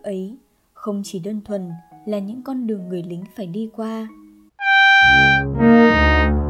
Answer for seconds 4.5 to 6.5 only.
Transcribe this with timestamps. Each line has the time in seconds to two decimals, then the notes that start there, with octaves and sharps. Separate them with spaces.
4.62 G5
5.05 C#2
5.59 A#3 D#4
5.95 D2